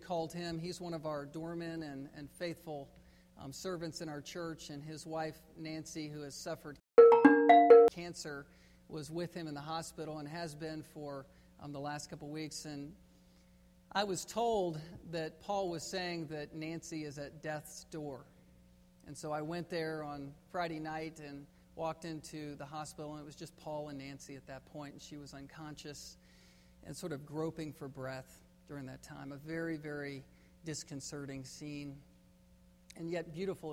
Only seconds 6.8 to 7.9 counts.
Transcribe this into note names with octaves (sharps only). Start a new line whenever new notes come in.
A#4
A#5
D4
F5
A#4